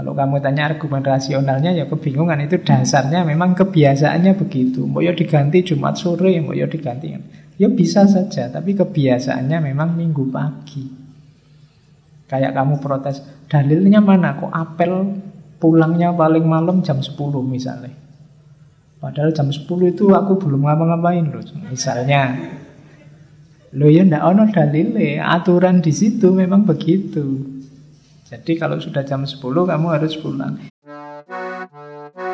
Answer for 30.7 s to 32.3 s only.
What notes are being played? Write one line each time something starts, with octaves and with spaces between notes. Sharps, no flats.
D3
F#3 B3 F#4
D3
F#3 B3 F#4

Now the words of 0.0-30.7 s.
Kalau kamu tanya argumen rasionalnya ya kebingungan itu dasarnya memang kebiasaannya begitu. Mau ya diganti Jumat sore, mau ya diganti. Ya bisa saja, tapi kebiasaannya memang minggu pagi. Kayak kamu protes, dalilnya mana? Kok apel pulangnya paling malam jam 10 misalnya. Padahal jam 10 itu aku belum ngapa-ngapain loh. Misalnya, lo ya ndak ono dalilnya, aturan di situ memang begitu. Jadi kalau sudah jam 10 kamu harus pulang.